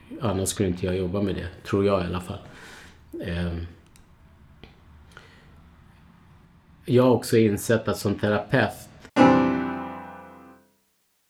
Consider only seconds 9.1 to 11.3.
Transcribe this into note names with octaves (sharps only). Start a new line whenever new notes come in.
F2 C3 E3 G3 C4 D4